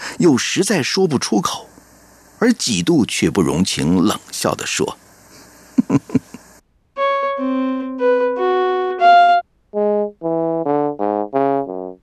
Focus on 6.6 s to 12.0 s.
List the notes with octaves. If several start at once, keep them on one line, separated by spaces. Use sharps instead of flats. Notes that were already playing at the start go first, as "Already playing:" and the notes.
C#5
C4
B4
F#4
F5
G#3
E3
D3
G#2
C#3
F#2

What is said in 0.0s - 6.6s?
又实在说不出口。而几度却不容情，冷笑的说